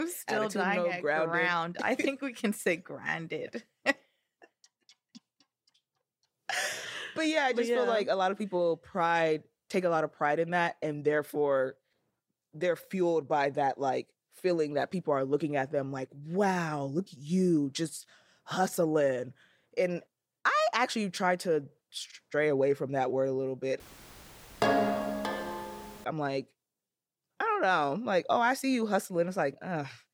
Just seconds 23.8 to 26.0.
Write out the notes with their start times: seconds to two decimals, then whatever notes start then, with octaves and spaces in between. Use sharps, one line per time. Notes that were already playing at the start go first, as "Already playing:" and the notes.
24.62 G#3 C#4 C#5 F5
25.25 F3